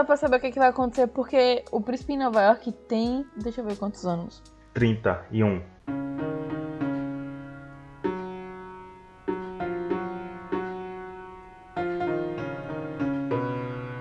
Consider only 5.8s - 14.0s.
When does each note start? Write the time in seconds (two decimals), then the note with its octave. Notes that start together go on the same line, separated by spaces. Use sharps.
5.87 C#3 C#4
6.18 D#3 D#4
6.50 D#3 D#4
6.81 C#3 C#4
8.04 F#3
9.28 F#3
9.60 F3 F4
9.90 F#3 F#4
10.52 F#3 F#4
11.76 F3 F4
12.00 F4
12.07 D#3 D#4
12.38 C#3 C#4
12.69 D#3 D#4
13.00 C#3 C#4
13.31 B2 B3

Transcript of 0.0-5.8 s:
pra saber o que, que vai acontecer, porque o Príncipe em Nova York tem. Deixa eu ver quantos anos. 31.